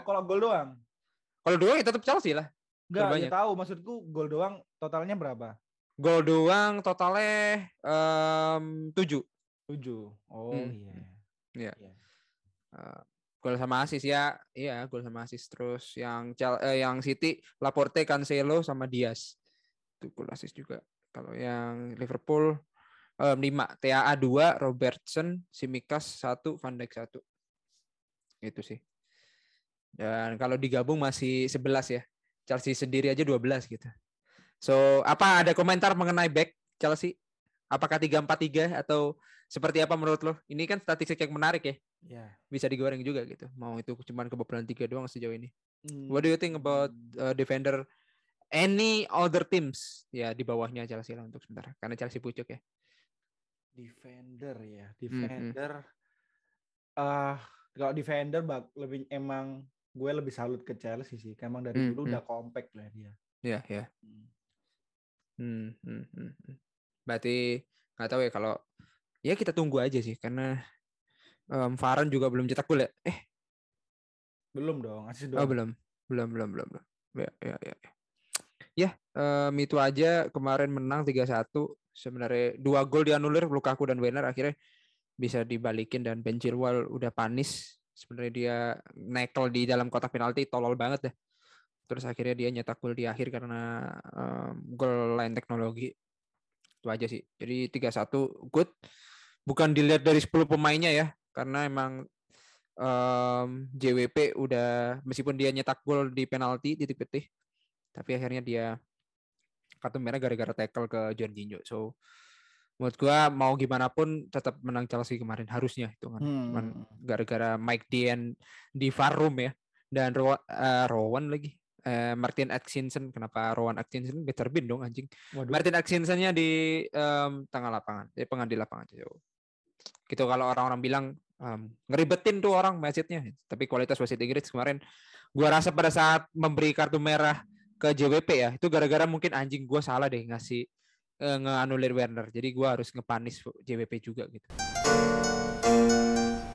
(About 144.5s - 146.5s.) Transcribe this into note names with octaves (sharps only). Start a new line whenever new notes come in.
G5
F5
D3 F#3 A#3 F#5
F#5
A#2 G3 A#3 F5
F#5
G5